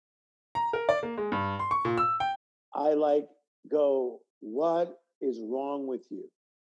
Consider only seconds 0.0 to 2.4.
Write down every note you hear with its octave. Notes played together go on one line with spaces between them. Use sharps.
A#5
A#4
D5
A#3
G#3
G2
C6
C#6
A#2
E6
G5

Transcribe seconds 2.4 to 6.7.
I like go, what is wrong with you?